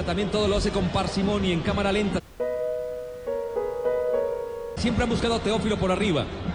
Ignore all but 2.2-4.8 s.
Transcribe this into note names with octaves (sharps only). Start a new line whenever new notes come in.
B4 D#5
A#4 C#5
G#4 B4
B4 D#5
A#4 C#5